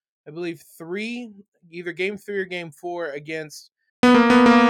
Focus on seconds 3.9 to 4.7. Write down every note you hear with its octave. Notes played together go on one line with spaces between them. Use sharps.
B3
A#3
B3
A#3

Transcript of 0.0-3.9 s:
I believe, three, either game three or game four against